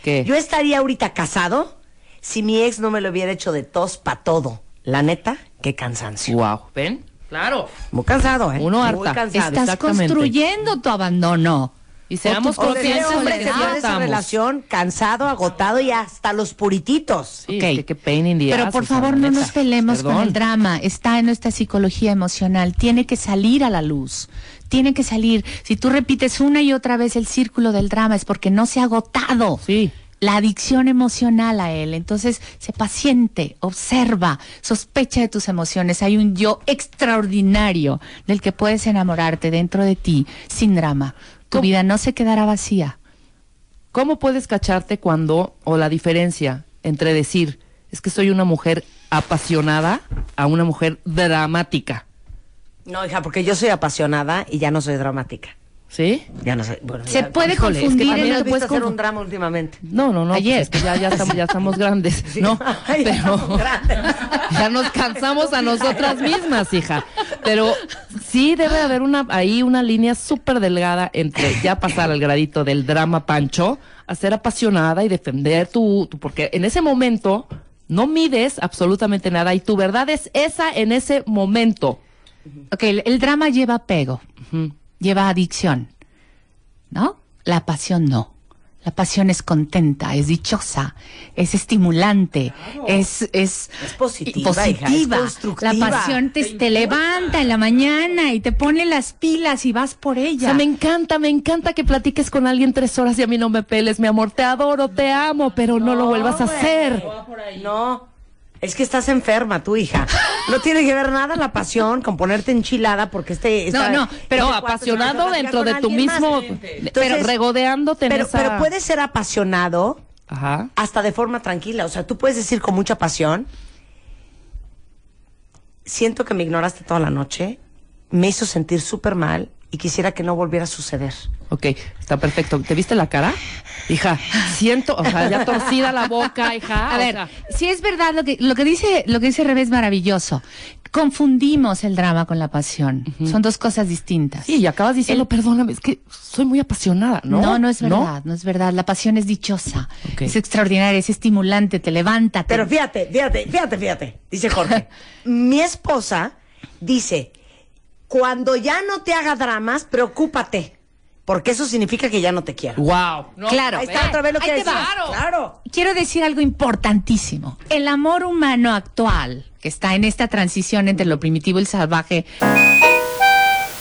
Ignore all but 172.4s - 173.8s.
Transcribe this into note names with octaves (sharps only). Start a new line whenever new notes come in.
C#3 G#3 B3
D#7
B4 D#5 A#5
G5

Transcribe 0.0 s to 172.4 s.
¿Qué? Yo estaría ahorita casado si mi ex no me lo hubiera hecho de tos pa' todo. La neta, qué cansancio. Wow, ¿ven? Claro. Muy cansado, ¿eh? Uno Muy harta. cansado. Estás construyendo tu abandono. Y seamos conscientes de hombre que de esa relación cansado, agotado y hasta los purititos. Sí, Ok. que, que pain in the Pero ass, por favor, no neta. nos peleemos con el drama. Está en nuestra psicología emocional. Tiene que salir a la luz. Tiene que salir. Si tú repites una y otra vez el círculo del drama es porque no se ha agotado. Sí. La adicción emocional a él. Entonces, sé paciente, observa, sospecha de tus emociones. Hay un yo extraordinario del que puedes enamorarte dentro de ti sin drama. Tu ¿Cómo? vida no se quedará vacía. ¿Cómo puedes cacharte cuando, o la diferencia entre decir, es que soy una mujer apasionada a una mujer dramática? No, hija, porque yo soy apasionada y ya no soy dramática. ¿Sí? Ya no soy. Bueno, Se ya- puede híjole, es que confundir también en ¿Cuándo el te puedes hacer un drama últimamente? No, no, no. Ayer. pues es que ya, ya, estamos, ya estamos grandes, ¿no? Ay, ya Pero grandes. ya nos cansamos a nosotras mismas, hija. Pero sí debe haber una ahí una línea súper delgada entre ya pasar al gradito del drama pancho a ser apasionada y defender tu, tu- porque en ese momento no mides absolutamente nada y tu verdad es esa en ese momento. Ok, el, el drama lleva apego, lleva adicción, ¿no? La pasión no. La pasión es contenta, es dichosa, es estimulante, es, es, Es positiva, positiva. hija, es constructiva. La pasión te, te levanta en la mañana y te pone las pilas y vas por O ella. sea, me encanta, me encanta que platiques con alguien tres horas y a mí no me peles, mi amor, te adoro, te amo, pero no, lo vuelvas a hacer. No, es que estás enferma, tu hija. No tiene que ver nada la pasión con ponerte enchilada porque este. esta- no, pero- no, se apasionado dentro de tu mismo, pero regodeándote en Pero, esa... pero puedes ser apasionado Ajá. hasta de forma tranquila. O sea, tú puedes decir con mucha pasión, siento que me ignoraste toda la noche, me hizo sentir súper mal y quisiera que no volviera a suceder. Ok, está perfecto. ¿Te viste la cara? Hija, siento, o sea, ya torcida la boca, hija. A o ver, sea, si es verdad lo que, lo que dice, lo que dice Rebe es maravilloso. Confundimos el drama con la pasión. Son dos cosas distintas. sí, y acabas diciendo, perdóname, es que soy muy apasionada, ¿no? No, no, es verdad, no, es verdad. La pasión es dichosa, es extraordinaria, es estimulante, te levanta. Pero fíjate, fíjate, fíjate, fíjate, dice Jorge. Mi esposa dice, cuando ya no te haga dramas, preocúpate, porque eso significa que ya no te quiero. Wow. Claro. Ahí está otra vez lo que va. decías. Claro. Quiero decir algo importantísimo. El amor humano actual, que está en esta transición entre lo primitivo y el salvaje